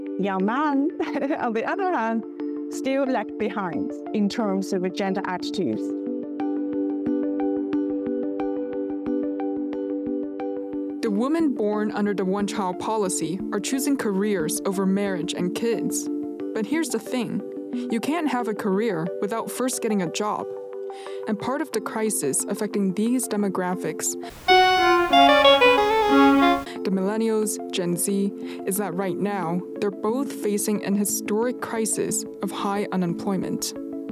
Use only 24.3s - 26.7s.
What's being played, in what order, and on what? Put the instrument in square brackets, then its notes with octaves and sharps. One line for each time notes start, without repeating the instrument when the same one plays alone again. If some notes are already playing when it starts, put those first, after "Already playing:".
[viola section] F#4 [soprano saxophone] F#5
[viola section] F4
[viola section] C#4 [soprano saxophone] F5
[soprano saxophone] D5
C#5
B4
G#4
A4
G#4
[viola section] C#4
[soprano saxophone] F4